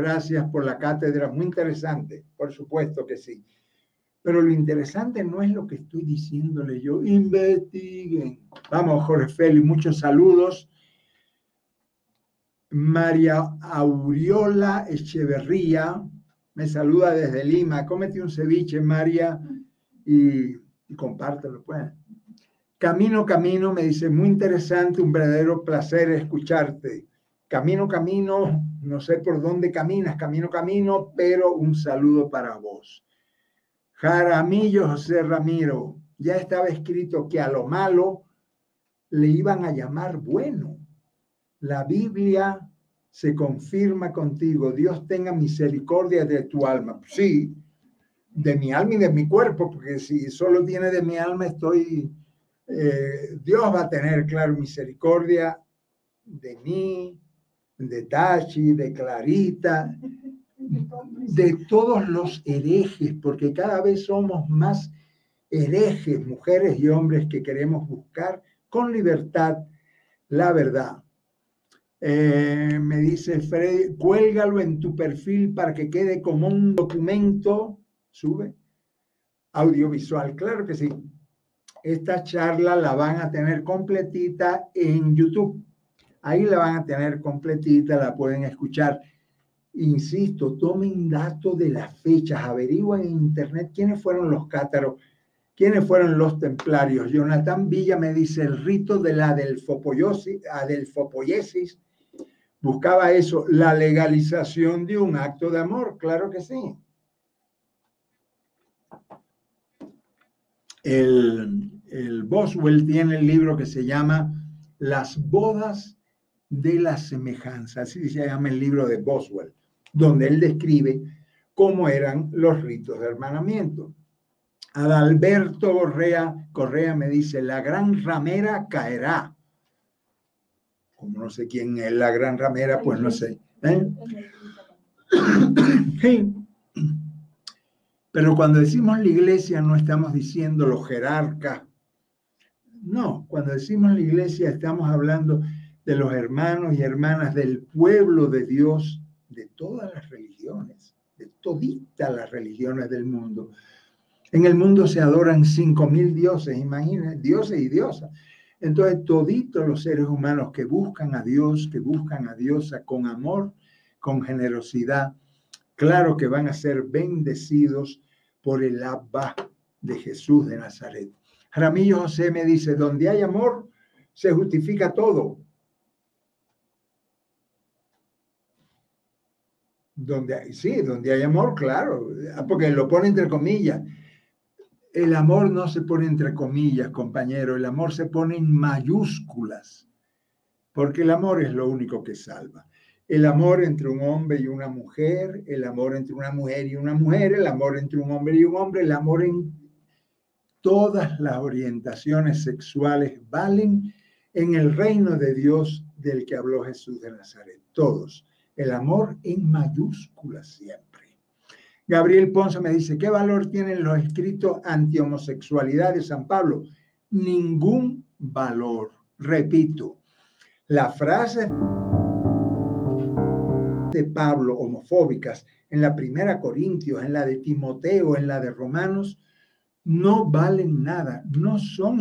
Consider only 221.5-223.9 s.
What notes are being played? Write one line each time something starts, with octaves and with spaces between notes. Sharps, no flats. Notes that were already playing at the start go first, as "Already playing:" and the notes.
Already playing: A1 D3
G2
A1
A1
D3
C3
C2
C3